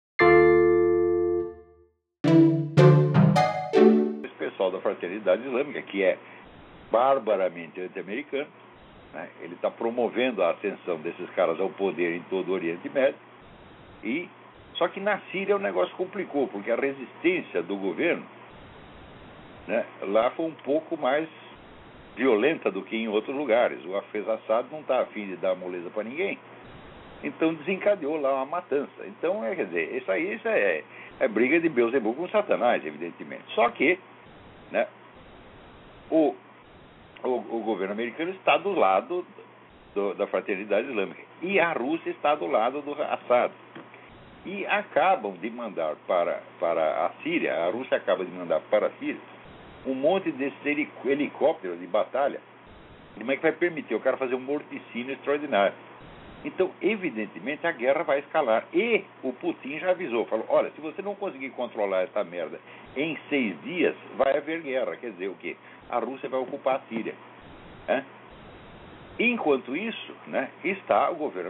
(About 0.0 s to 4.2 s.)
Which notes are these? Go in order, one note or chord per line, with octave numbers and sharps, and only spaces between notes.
D#2 F4 A4 D6 A6 C7
D3 E3 E4
D3 F3 D4 F#4 A4 C5
G#2 C3 D#3 F3 G3
D5 D#5 F#5 G#5 D#6 C7
A3 D4 F#4 G4 A4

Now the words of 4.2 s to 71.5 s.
esse pessoal da fraternidade islâmica, que é barbaramente anti-americano, né? Ele está promovendo a ascensão desses caras ao poder em todo o Oriente Médio. E só que na Síria o negócio complicou, porque a resistência do governo né, lá foi um pouco mais violenta do que em outros lugares. O Hafez Assad não está afim de dar moleza para ninguém. Então desencadeou lá uma matança. Então, é, quer dizer, isso aí isso é, é briga de Beuzebu com Satanás, evidentemente. Só que né, o o, o governo americano está do lado do, da fraternidade islâmica e a Rússia está do lado do Assad. E acabam de mandar para, para a Síria, a Rússia acaba de mandar para a Síria um monte desses helicópteros de batalha. Como é que vai permitir o cara fazer um morticínio extraordinário? Então, evidentemente, a guerra vai escalar. E o Putin já avisou, falou, olha, se você não conseguir controlar essa merda em seis dias, vai haver guerra. Quer dizer, o quê? A Rússia vai ocupar a Síria. Enquanto isso, né, está o governo